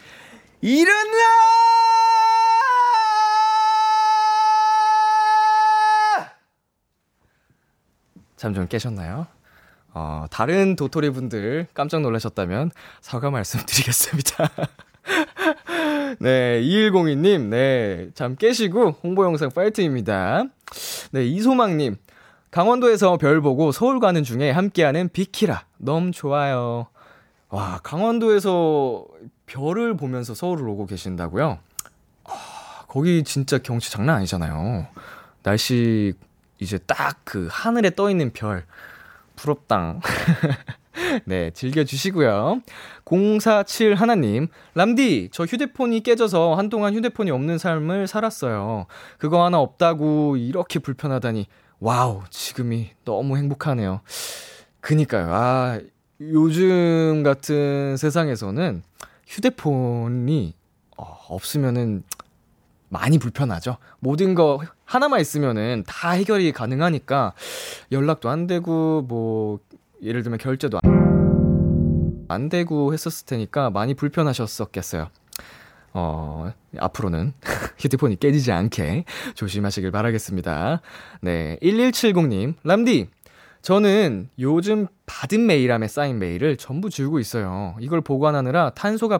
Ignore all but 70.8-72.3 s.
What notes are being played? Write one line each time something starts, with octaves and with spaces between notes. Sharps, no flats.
F#1 D#2 F3 G3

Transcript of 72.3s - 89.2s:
안 되고 했었을 테니까 많이 불편하셨었겠어요. 어, 앞으로는 휴대폰이 깨지지 않게 조심하시길 바라겠습니다. 네, 1170님, 람디, 저는 요즘 받은 메일함에 쌓인 메일을 전부 지우고 있어요. 이걸 보관하느라 탄소가